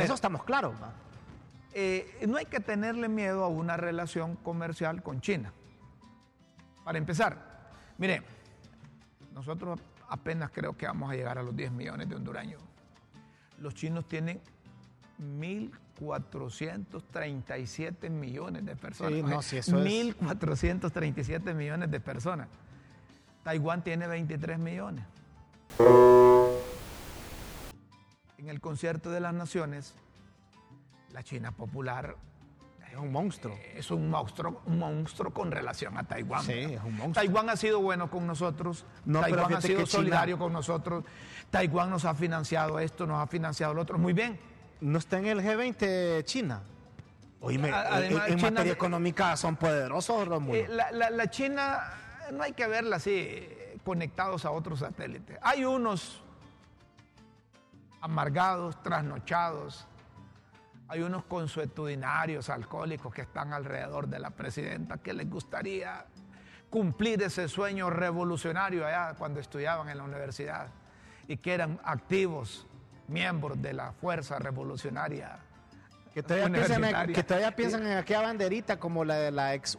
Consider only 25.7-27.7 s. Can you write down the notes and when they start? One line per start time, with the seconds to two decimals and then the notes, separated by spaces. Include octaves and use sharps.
25.79 A#2
25.85 B2